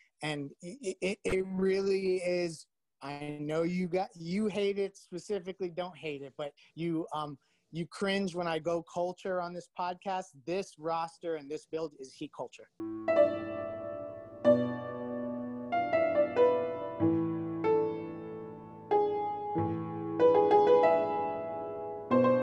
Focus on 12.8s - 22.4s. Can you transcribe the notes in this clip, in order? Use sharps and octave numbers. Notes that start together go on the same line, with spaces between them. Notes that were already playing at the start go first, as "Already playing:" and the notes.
Already playing: A2
E5
D5
B2 D5
F5
E5
D5
B4
A2 E3
A4
G#4
A2 E3
B4
G#4
G#4
B4
E5
B2 C5
C5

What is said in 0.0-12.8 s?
And it, it really is I know you got you hate it specifically, don't hate it, but you um you cringe when I go culture on this podcast. This roster and this build is heat culture.